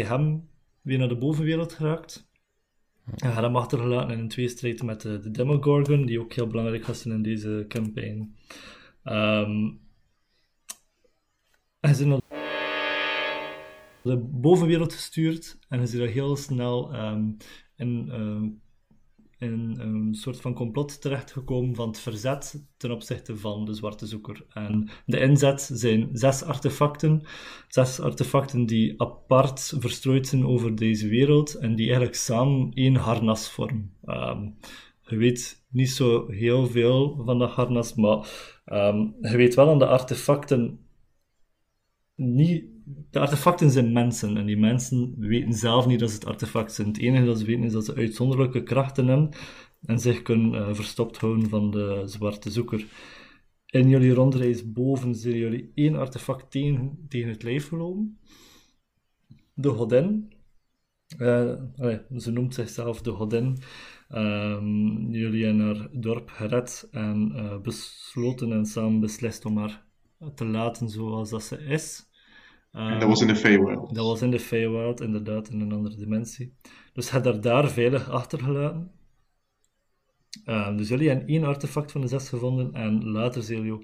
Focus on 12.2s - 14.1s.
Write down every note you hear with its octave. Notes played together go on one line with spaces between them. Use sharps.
D#2 D3 D4 B4 C#5 D#5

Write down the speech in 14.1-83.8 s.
de bovenwereld gestuurd en is er heel snel ehm, in, ehm, in een soort van complot terechtgekomen van het verzet ten opzichte van de Zwarte Zoeker. En de inzet zijn zes artefacten, zes artefacten die apart verstrooid zijn over deze wereld en die eigenlijk samen één harnas vormen. Ehm, je weet niet zo heel veel van dat harnas, maar ehm, je weet wel aan de artefacten niet... De artefacten zijn mensen en die mensen weten zelf niet dat ze het artefact zijn. Het enige dat ze weten is dat ze uitzonderlijke krachten hebben en zich kunnen eh, verstopt houden van de zwarte zoeker. In jullie rondreis boven zijn jullie één artefact tegen, het lijf gelopen. De godin. Eh, ze noemt zichzelf de godin. Ehm, jullie hebben haar dorp gered en eh, besloten en samen beslist om haar te laten zoals dat ze is. En dat was in de Feywild. Dat was in de Feywild, inderdaad, in een andere dimensie. Dus hij haar daar veilig achtergelaten. Ehm, dus jullie hebben één artefact van de zes gevonden en later zijn jullie ook